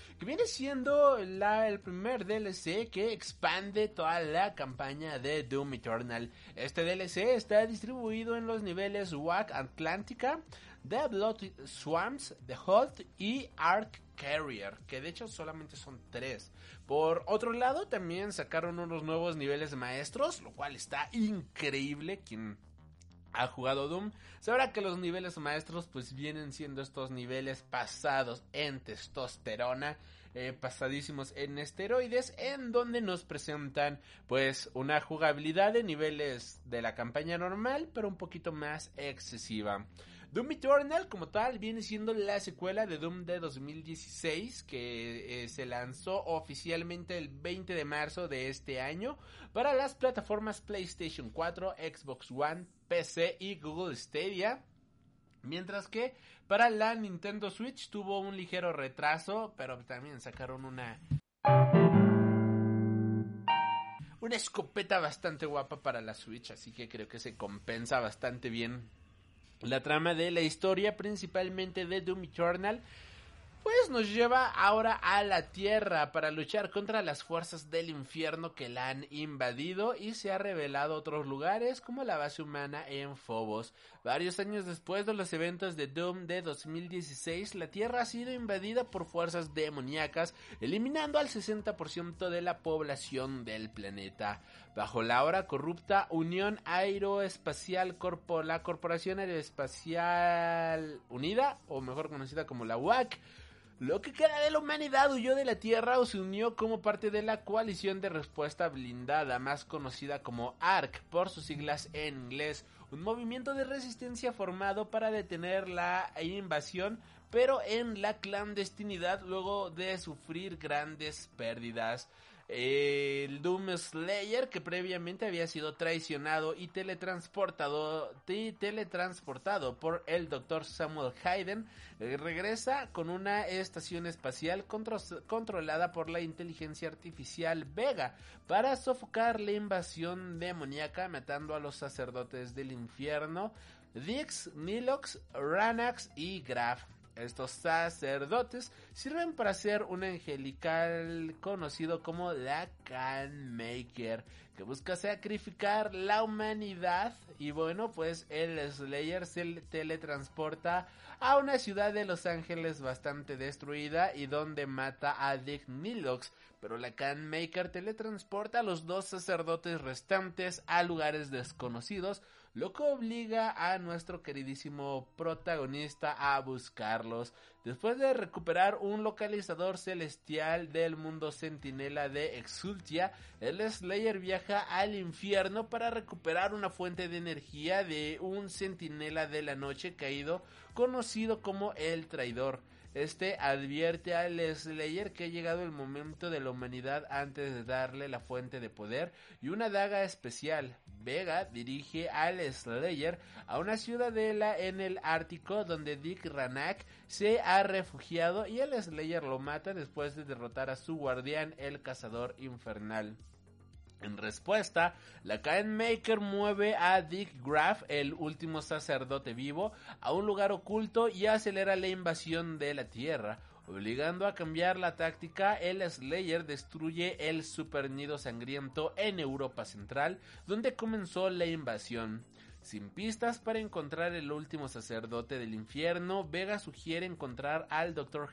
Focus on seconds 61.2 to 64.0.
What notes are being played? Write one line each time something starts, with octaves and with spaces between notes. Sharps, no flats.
C3 D5 G#5
E3 F3 A3 G4
A2 G3
G5 A#5